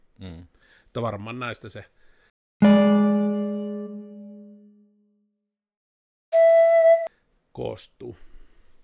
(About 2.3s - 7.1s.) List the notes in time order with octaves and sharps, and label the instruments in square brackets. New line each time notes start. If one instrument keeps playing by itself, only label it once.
[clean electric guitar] G#3 D5
[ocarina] E5